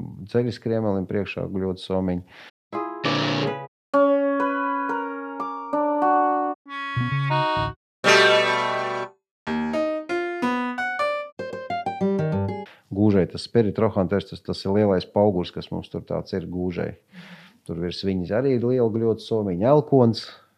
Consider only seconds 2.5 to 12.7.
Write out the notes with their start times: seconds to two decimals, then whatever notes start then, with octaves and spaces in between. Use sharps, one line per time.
2.72 E4 F4 G#4
3.05 A#2 D3 B4 C#5 D5
3.43 C#3 B4
3.94 C#4
4.40 B4
4.89 A#4
5.40 D6
5.73 D4
6.02 F#4
6.68 C#4
6.96 B2 B3
7.11 C#3
7.30 D#4 F#4
7.56 A1 D2
8.04 B2 G3 A3
9.47 D#2
9.73 D#4
10.09 F4
10.42 B3
10.78 F#5
10.99 D5
11.39 C5
11.53 C5
11.70 F5
11.86 G5
12.01 G3
12.19 D#3
12.32 G2
12.48 G#4